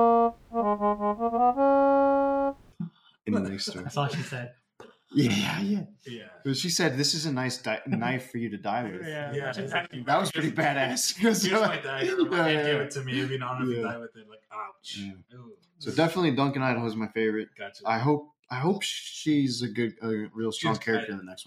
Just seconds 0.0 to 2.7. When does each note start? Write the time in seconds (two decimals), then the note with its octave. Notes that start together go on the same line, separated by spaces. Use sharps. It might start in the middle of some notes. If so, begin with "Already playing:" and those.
Already playing: A#3
0.53 A#3
0.60 G#3
0.79 G#3
0.98 G#3
1.18 A#3
1.31 A#3
1.36 B3
1.55 C#4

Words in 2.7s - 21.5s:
in the next story. That's all she said. Yeah, yeah. Yeah. But she said, "This is a nice di- knife for you to die with." Yeah, Yeah, just- exactly. That was pretty badass. Here's my dagger. Yeah, and give it to me. It'd be an honor if you Yeah. die with it. Like, ouch. Yeah. So definitely Duncan Idaho is my favorite. Gotcha. I hope I hope she's a good, a real strong She's- character in the next